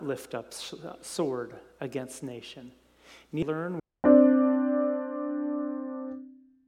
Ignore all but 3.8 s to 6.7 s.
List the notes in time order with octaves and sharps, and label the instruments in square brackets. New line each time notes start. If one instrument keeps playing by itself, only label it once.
[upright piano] C4 D4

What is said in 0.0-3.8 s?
lift up uh, sword against nation, neither learn